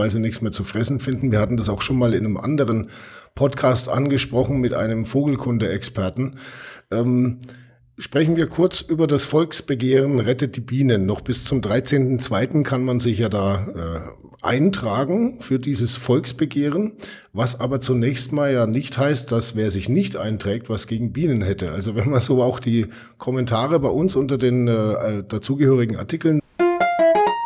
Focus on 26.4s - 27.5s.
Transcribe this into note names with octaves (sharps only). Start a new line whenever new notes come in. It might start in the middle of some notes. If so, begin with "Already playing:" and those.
F4
F5
E4
G#4
A#5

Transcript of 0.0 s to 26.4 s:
weil sie nichts mehr zu fressen finden. Wir hatten das auch schon mal in einem anderen Podcast angesprochen mit einem Vogelkunde-Experten. Ähm, Sprechen wir kurz über das Volksbegehren Rettet die Bienen. Noch bis zum 13.02. kann man sich ja da äh, eintragen für dieses Volksbegehren, was aber zunächst mal ja nicht heißt, dass wer sich nicht einträgt, was gegen Bienen hätte. Also wenn man so auch die Kommentare bei uns unter den äh, dazugehörigen Artikeln